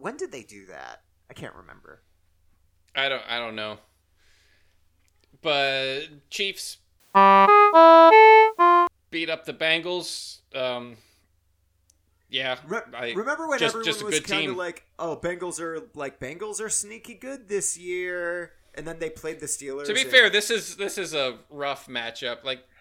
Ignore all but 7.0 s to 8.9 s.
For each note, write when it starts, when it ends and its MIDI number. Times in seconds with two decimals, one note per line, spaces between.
7.15 7.44 55
7.47 7.66 68
7.74 8.07 64
8.11 8.44 69
8.60 8.84 65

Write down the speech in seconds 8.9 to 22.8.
beat up the Bengals. Um yeah, Re- I- remember when just, everyone just was kind of like, "Oh, Bengals are like Bengals are sneaky good this year," and then they played the Steelers. to be and- fair, this is this is a rough matchup. Like